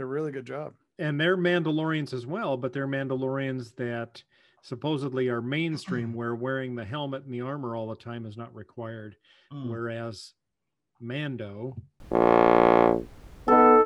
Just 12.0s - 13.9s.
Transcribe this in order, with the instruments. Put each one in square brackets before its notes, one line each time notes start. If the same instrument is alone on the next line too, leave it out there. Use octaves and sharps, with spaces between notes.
[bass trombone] A#1
[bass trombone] B3 [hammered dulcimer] D#4 A4